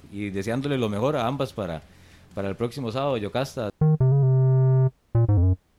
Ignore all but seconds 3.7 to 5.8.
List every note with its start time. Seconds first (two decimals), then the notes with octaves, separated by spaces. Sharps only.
3.81 D#3
4.00 C3
4.12 C#3
4.23 C3
5.15 A#2
5.29 G#2
5.37 F2
5.43 F#2